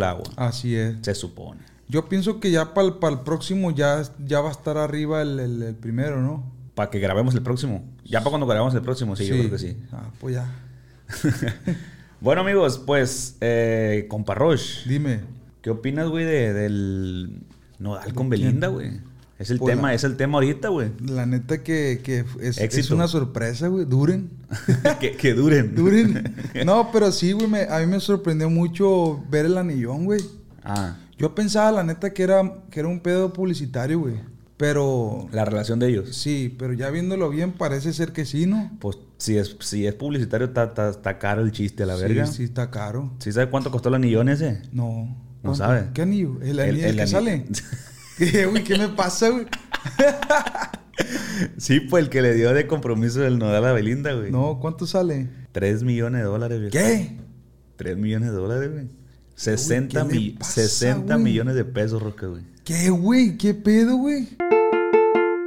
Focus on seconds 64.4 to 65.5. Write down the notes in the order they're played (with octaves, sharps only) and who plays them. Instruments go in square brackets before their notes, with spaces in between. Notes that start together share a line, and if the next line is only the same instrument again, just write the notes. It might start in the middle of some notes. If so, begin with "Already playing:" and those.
Already playing: [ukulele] F4
A4
F4
A4
F4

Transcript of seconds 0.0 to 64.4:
agua. Así es. Se supone. Yo pienso que ya para el, próximo ya, ya va a estar arriba el, el- el primero, ¿no? Para que grabemos el próximo. Ya para cuando grabemos el próximo, sí, yo creo que sí. Ah, pues ya. Bueno, amigos, pues, eh, compa Roche, Dime. ¿qué opinas, güey, de- del Nodal con. Belinda, güey? Es el Pues tema, la- es el tema ahorita, güey. La neta que, que es, una sorpresa, güey. Duren. que, que duren. Duren. No, pero sí, güey. me- A mí me sorprendió mucho ver el anillón, güey. Ah, Yo pensaba, la neta, que era, que era un pedo publicitario, güey. Pero... la relación de ellos. Sí, pero ya viéndolo bien, parece ser que sí, ¿no? Pues, si es, si es publicitario, está, está, está caro el chiste, a la sí, verga. Sí, está caro. ¿Sí sabe cuánto costó el anillón ese? No. No ¿Cuánto? sabe. ¿Qué anillo? El El- anillo el que anillo. sale. ¿Qué, güey? ¿Qué me pasa, güey? Sí, pues el que le dio de compromiso del Nodal a Belinda, güey. No, ¿cuánto sale? 3 millones de dólares, viejo. ¿Qué? 3 millones de dólares, güey. 60, ¿qué le mi- pasa, 60 güey? millones de pesos, Roca, güey. ¿Qué, güey? ¿Qué pedo, güey?